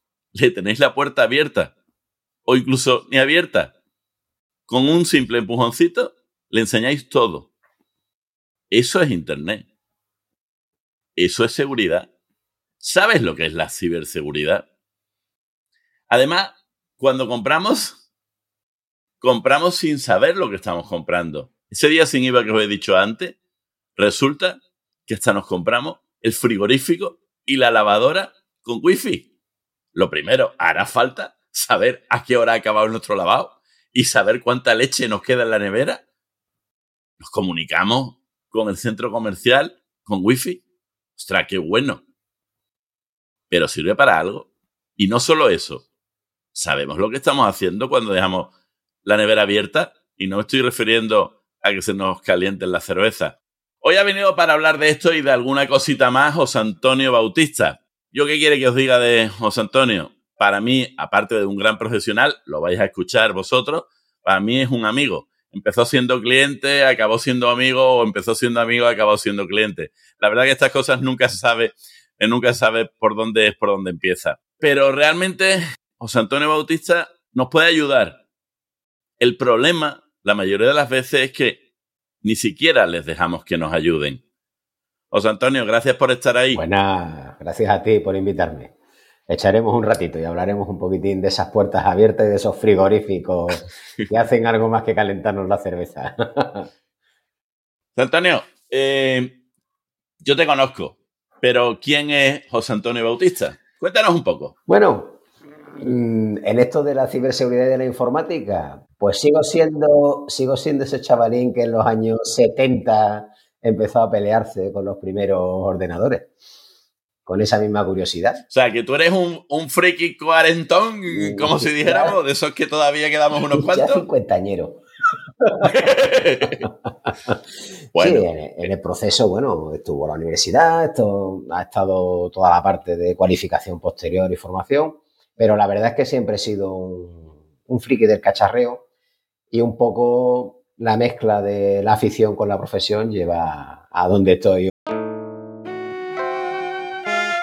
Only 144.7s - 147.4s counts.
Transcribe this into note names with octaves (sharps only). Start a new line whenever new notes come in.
A2 A3 D#4
F#4
C5 E5 G5
G#3 F4 F5